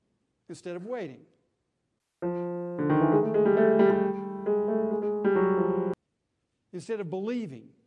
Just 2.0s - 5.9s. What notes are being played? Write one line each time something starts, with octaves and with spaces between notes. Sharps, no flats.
F3
D3
D#3
E3
G#3
A3
G#3
G3
A3
G3
G3
G#3
A3
G#3
G#3
G3
F#3
F3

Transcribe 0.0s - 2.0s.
instead of waiting.